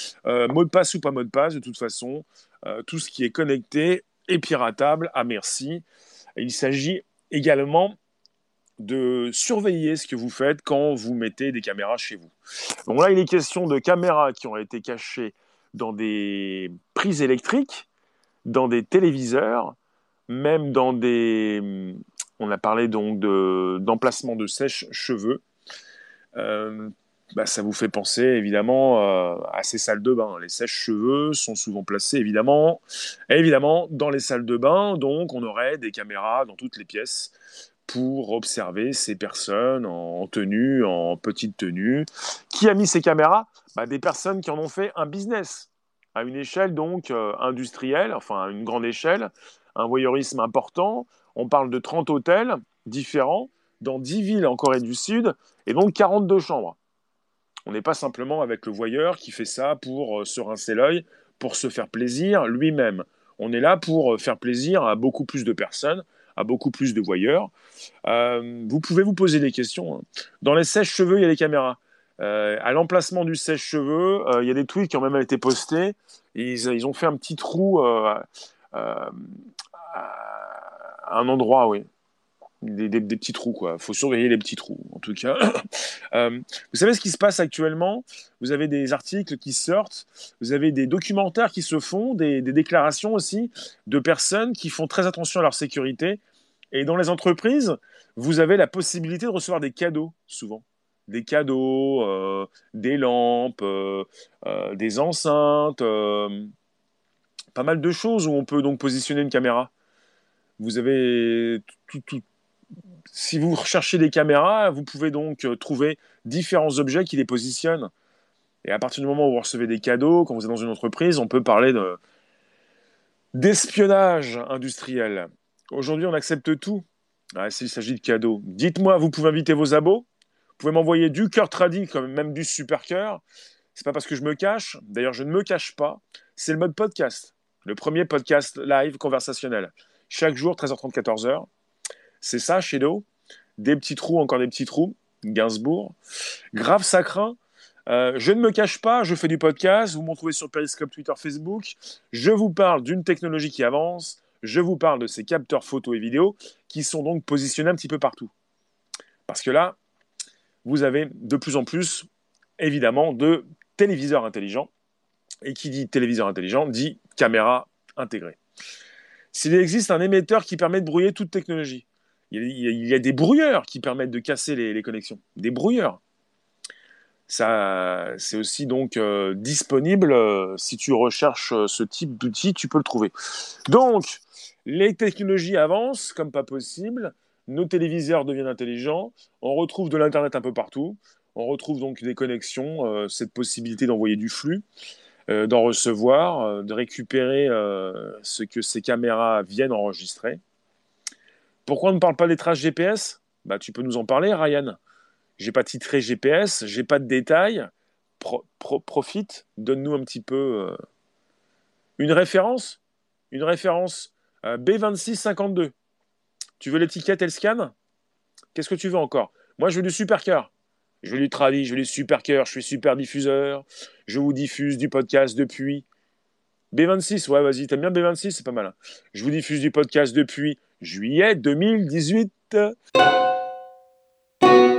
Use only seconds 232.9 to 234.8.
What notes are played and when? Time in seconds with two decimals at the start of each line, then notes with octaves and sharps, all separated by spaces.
232.95 C5 F#5
234.43 B3 F#4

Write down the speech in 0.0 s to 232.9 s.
mot de passe ou pas mot de passe, de toute façon, tout ce qui est connecté est piratable à merci. Il s'agit également de surveiller ce que vous faites quand vous mettez des caméras chez vous. Donc là, il est question de caméras qui ont été cachées dans des prises électriques, dans des téléviseurs, même dans des... On a parlé donc d'emplacement de, sèche-cheveux. Euh, bah, ça vous fait penser évidemment euh, à ces salles de bain. Les sèche-cheveux sont souvent placés évidemment, évidemment dans les salles de bain, donc on aurait des caméras dans toutes les pièces pour observer ces personnes en tenue, en petite tenue. Qui a mis ces caméras? Bah, Des personnes qui en ont fait un business, à une échelle donc euh, industrielle, enfin à une grande échelle, un voyeurisme important. On parle de 30 hôtels différents dans 10 villes en Corée du Sud et donc 42 chambres. On n'est pas simplement avec le voyeur qui fait ça pour euh, se rincer l'œil, pour se faire plaisir lui-même. On est là pour euh, faire plaisir à beaucoup plus de personnes, à beaucoup plus de voyeurs. Vous pouvez vous poser des questions. Hein. Dans les sèches-cheveux, il y a des caméras. Euh, à l'emplacement du sèche-cheveux, euh, il y a des tweets qui ont même été postés. Ils, ont fait un petit trou à un endroit, oui. Des, petits trous, quoi. Il faut surveiller les petits trous, en tout cas. vous savez ce qui se passe actuellement? Vous avez des articles qui sortent, vous avez des documentaires qui se font, des, déclarations aussi de personnes qui font très attention à leur sécurité et dans les entreprises, vous avez la possibilité de recevoir des cadeaux, souvent. Des cadeaux, euh, des lampes, euh, euh, des enceintes, pas mal de choses où on peut donc positionner une caméra. Vous avez Si vous recherchez des caméras, vous pouvez donc trouver différents objets qui les positionnent. Et à partir du moment où vous recevez des cadeaux, quand vous êtes dans une entreprise, on peut parler de d'espionnage industriel. Aujourd'hui, on accepte tout. Ah, S'il s'agit de cadeaux. Dites-moi, vous pouvez inviter vos abos? Pouvez m'envoyer du cœur tradit, comme même du super cœur. C'est pas parce que je me cache. D'ailleurs, je ne me cache pas. C'est le mode podcast. Le premier podcast live conversationnel. Chaque jour, 13h30, 14h. C'est ça, Shadow. Des petits trous, encore des petits trous. Gainsbourg. Grave sacrin. Euh, je ne me cache pas, je fais du podcast. Vous m'en trouvez sur Periscope, Twitter, Facebook. Je vous parle d'une technologie qui avance je vous parle de ces capteurs photo et vidéo qui sont donc positionnés un petit peu partout. Parce que là, vous avez de plus en plus, évidemment, de téléviseurs intelligents. Et qui dit téléviseur intelligent dit caméra intégrée. S'il existe un émetteur qui permet de brouiller toute technologie, il y a, des brouilleurs qui permettent de casser les, connexions. Des brouilleurs. Ça, c'est aussi donc euh, disponible. Euh, si tu recherches euh, ce type d'outil, tu peux le trouver. Donc, les technologies avancent comme pas possible. Nos téléviseurs deviennent intelligents. On retrouve de l'Internet un peu partout. On retrouve donc des connexions, euh, cette possibilité d'envoyer du flux. euh, d'en recevoir, euh, de récupérer ce que ces caméras viennent enregistrer. Pourquoi on ne parle pas des traces GPS bah, Tu peux nous en parler, Ryan. J'ai pas titré GPS, j'ai pas de détails. profite, donne-nous un petit peu une référence. Une référence B2652. Tu veux l'étiquette et le scan Qu'est-ce que tu veux encore? Moi, je veux du super cœur. Je veux du travis, je veux du super cœur, je suis super diffuseur. Je vous diffuse du podcast depuis. B26, ouais, vas-y, t'aimes bien B26, c'est pas mal. Hein. Je vous diffuse du podcast depuis juillet 2018.